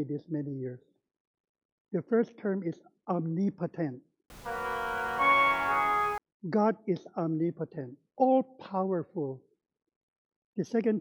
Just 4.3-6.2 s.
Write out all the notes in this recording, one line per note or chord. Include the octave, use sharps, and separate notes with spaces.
F#3 A#3 B4
E3 F#3 C#4 C#6
G#4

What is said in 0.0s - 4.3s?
this many years. The first term is omnipotent.